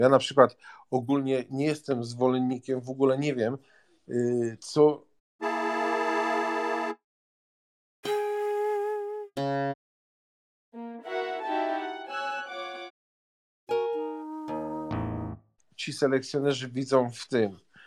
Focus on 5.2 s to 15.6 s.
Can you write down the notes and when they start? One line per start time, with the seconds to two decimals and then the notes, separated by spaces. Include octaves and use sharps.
5.42 A#3 E4 G#4 A5
8.05 G#4 G5
9.37 C#3
10.73 A#3
11.03 E4 F#4 A#4 E5 F#5
11.44 D#4 E4 F#4 G4 E5 A5
11.79 F#5
12.08 C#5 G#5 E6 F#6
12.49 F4 C#5 F#5 D6
13.69 F#4 A#4 G#5
13.94 D#4
14.48 D#2
14.91 A1 E2